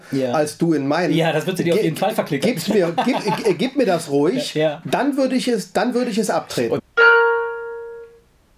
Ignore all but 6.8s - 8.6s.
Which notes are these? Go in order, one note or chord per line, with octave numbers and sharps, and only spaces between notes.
A#4 C#5 A#5 F#6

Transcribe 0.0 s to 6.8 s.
Ja. als du in meinen. Ja, das wird sie dir auf jeden Fall verklickern. Gib's mir, gib, äh, gib mir das ruhig, Ja, dann würde ich es, dann würde ich es abtreten.